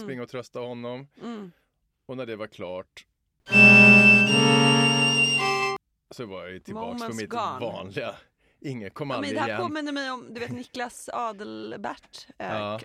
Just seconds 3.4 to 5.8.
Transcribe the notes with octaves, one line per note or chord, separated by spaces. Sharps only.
B2 G3 G#3 G6 E7
C#3 A#3 A4 F7
G4 C6 E7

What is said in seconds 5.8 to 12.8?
så var jag tillbaks på Moments mitt gone. vanliga. Ingen kom Ja, men aldrig det här igen. påminner mig om, du vet Niklas Adelbert, eh, Ja.